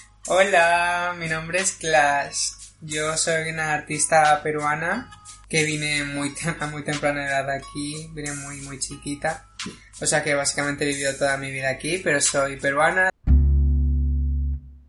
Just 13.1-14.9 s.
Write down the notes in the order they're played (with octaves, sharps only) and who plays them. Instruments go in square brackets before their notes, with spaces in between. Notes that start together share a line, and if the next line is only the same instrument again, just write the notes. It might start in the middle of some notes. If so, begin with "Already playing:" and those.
[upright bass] C#2 B3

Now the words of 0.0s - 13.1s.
Hola, mi nombre es Clash. Yo soy una artista peruana que vine muy a muy temprana edad aquí, vine muy muy chiquita. O sea que básicamente he vivido toda mi vida aquí, pero soy peruana